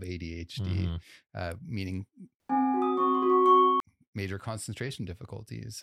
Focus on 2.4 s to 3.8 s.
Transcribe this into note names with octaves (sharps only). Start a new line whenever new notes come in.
C4 G#5
F#4
D#6
C4 C#6
C6
F#4
C#6
C4 C#6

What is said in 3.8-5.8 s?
major concentration difficulties.